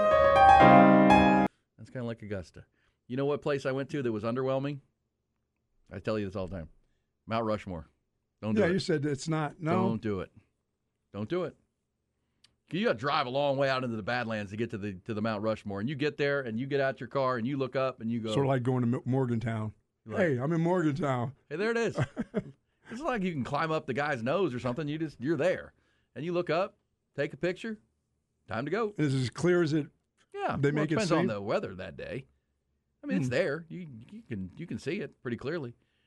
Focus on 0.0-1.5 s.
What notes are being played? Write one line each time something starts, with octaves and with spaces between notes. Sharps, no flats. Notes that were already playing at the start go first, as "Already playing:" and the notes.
Already playing: G#3 C5 D#5
C#5
C#5
G5
G#5
C#3 G3 C4 D#4 F5
G#5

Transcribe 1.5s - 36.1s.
That's kind of like Augusta. You know what place I went to that was underwhelming? I tell you this all the time. Mount Rushmore. Don't do yeah, it. you said it's not. No, Don't do it. Don't do it. You got to drive a long way out into the Badlands to get to the to the Mount Rushmore, and you get there, and you get out your car, and you look up, and you go, sort of like going to Morgantown. Like- hey, I'm in Morgantown. Hey, there it is. it's like you can climb up the guy's nose or something. You just you're there, and you look up, take a picture. Time to go. It's as clear as it. Yeah, They well, make it depends on the weather that day. I mean, it's Hmm. there. You you can you can see it pretty clearly.